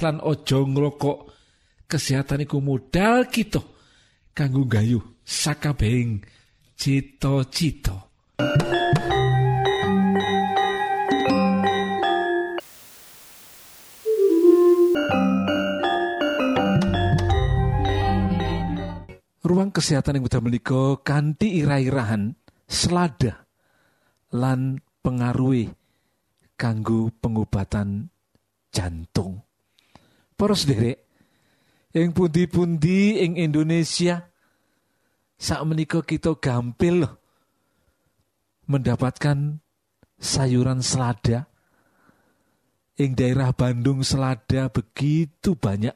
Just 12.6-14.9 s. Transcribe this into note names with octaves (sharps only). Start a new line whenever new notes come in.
A4
G4
E4
F4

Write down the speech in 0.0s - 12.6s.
lan ojo ngrokok. Kesehatan iku modal kita kanggo gayu sakabehing cita-cita